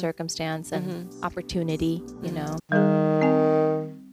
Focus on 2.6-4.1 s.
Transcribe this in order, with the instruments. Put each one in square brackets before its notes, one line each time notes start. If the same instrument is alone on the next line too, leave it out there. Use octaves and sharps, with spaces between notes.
[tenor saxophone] D#3 [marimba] G3 G#4
[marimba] C4 G#5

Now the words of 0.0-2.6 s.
circumstance and Mhm. opportunity, you know,